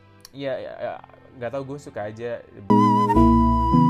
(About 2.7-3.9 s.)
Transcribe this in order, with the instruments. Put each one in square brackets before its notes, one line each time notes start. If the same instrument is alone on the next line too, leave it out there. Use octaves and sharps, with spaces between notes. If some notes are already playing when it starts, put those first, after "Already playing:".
Already playing: [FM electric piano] A#2 G#3 B3 D#4 G#4 [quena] B5
[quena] A#5
[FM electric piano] B1 A#2 A#3 E4 [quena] B5
[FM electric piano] C#3 E3 B3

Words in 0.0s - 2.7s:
ya, ya, ya. Nggak tahu gue suka aja